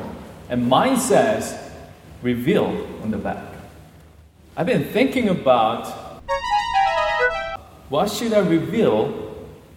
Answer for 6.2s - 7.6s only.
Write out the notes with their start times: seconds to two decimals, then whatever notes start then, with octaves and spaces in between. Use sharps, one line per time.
6.28 C#5 A#5
6.43 B5
6.50 G#5
6.58 A#5
6.73 G5 G#5
6.85 E5
6.96 D#5
7.07 D#5
7.19 B4 E5
7.29 E5
7.34 G5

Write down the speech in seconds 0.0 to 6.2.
and mine says reveal on the back. I've been thinking about